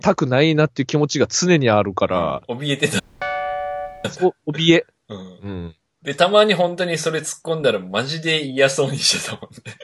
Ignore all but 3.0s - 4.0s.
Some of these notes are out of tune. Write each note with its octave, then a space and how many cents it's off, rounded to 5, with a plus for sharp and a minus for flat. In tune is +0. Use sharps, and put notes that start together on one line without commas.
D5 -25 F#5 +0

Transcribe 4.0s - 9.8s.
怯え。うん。うん。で、たまに本当にそれ突っ込んだらマジで嫌そうにしてたもんね。